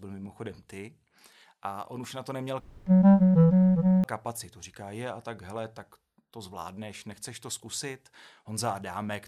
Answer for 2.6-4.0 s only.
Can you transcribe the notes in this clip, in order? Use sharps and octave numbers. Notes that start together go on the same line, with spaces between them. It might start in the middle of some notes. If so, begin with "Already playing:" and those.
F#3
G3
F#3
E3
F#3
E3
F#3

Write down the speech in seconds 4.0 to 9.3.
kapacitu. Říká, je a tak hele, tak to zvládneš, nechceš to zkusit. Honza Adámek,